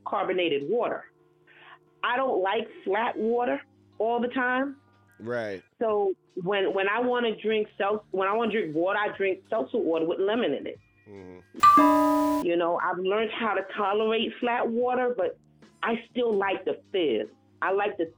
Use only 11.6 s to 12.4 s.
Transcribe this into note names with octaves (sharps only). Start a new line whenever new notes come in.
D6
D4 D#5 B5